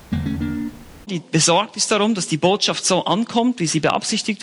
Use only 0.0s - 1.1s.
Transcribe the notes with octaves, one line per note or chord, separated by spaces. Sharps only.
F1 E2 D3 G3 A#3
A3 C#4
A#3 D4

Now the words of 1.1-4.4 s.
die besorgt ist darum, dass die Botschaft so ankommt, wie sie beabsichtigt